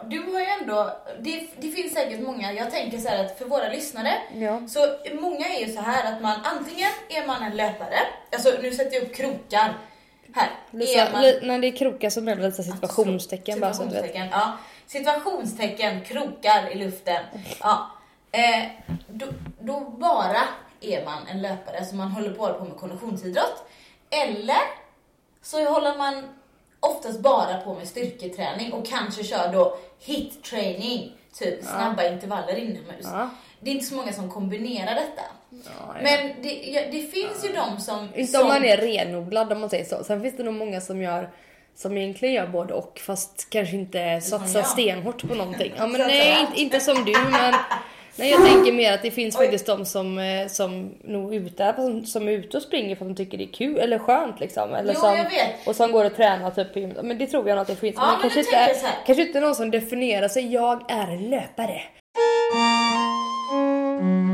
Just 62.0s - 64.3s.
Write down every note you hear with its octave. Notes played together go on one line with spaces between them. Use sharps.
A#4 A5
A#3 A#5 D6
C6
C#4
F#3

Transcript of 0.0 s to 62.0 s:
Du har ju ändå, det, det finns säkert många, jag tänker så att för våra lyssnare, Ja. så många är ju så här att man antingen är man en löpare, alltså nu sätter jag upp krokar här. Lisa, man- li, när det är krokar så menar jag lite situationstecken bara så att du vet. Ja. Situationstecken, krokar i luften. Ja. Eh, då, då bara är man en löpare, så man håller på med konditionsidrott. Eller så håller man oftast bara på med styrketräning och kanske kör då hit-training, typ snabba intervaller inomhus. Ja. Det är inte så många som kombinerar detta. Ja, ja. Men det, ja, det finns ju de som... Inte som om man är renodlad om man säger så. Sen finns det nog många som gör som egentligen gör både och fast kanske inte satsar stenhårt på någonting. Ja men nej, inte som du men Nej jag tänker mer att det finns faktiskt de som, eh, som nog ute, som, som är ute och springer för att de tycker det är kul eller skönt liksom. Eller Jo, som, jag vet. Och som går och tränar typ på gymmet. Men det tror jag nog att det finns. Ja, men kanske, nu inte, kanske inte någon som definierar sig, jag är en löpare.